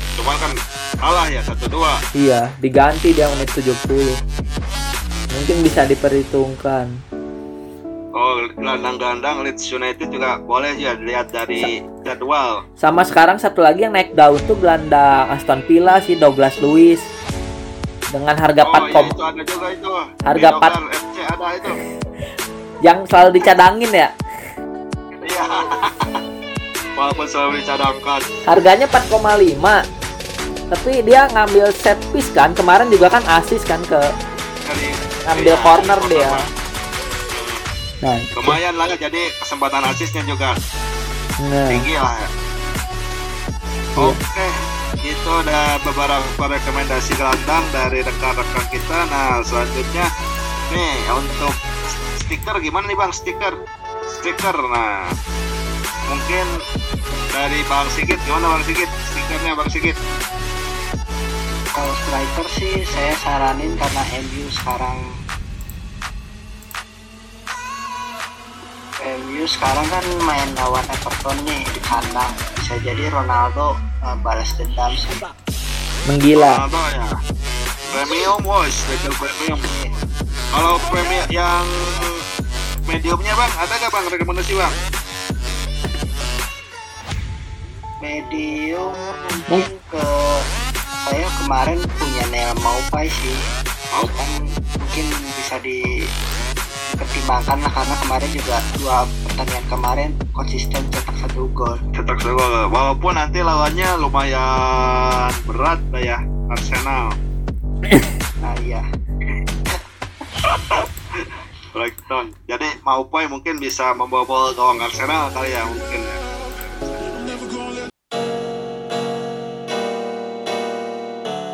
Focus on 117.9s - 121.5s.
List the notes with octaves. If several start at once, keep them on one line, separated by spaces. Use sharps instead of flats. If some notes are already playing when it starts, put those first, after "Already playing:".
C#2 B2 F#3 A#3 C#4
C#2 B2 F#3 A#3 C#4
A#2 G3 B3 D#4 F#4
A#2 G3 B3 D#4 F#4
D2 D3 F#3